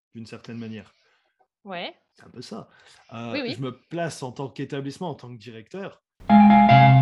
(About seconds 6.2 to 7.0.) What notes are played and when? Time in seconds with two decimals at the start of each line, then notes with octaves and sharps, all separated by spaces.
6.29 G#3 F5 G#5
6.40 G5
6.50 F5 G#5
6.69 C3 F5 G#5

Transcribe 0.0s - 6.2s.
d'une certaine manière. Ouais. C'est un peu ça. Euh, je me place en tant qu'établissement, en tant que directeur,